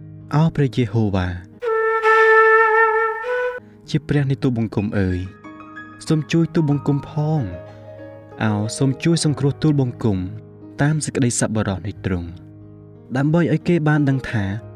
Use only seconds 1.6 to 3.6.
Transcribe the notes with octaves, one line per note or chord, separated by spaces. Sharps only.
B4
A4
A4
B4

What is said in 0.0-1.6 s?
អោព្រះយេហូវ៉ា